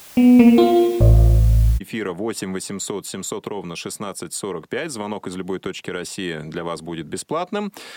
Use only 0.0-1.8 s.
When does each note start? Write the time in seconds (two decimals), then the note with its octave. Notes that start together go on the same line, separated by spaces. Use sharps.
0.17 B3
0.39 A#3
0.58 F4
1.01 A1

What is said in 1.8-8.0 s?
эфира 8 800 700 ровно 1645. Звонок из любой точки России для вас будет бесплатным.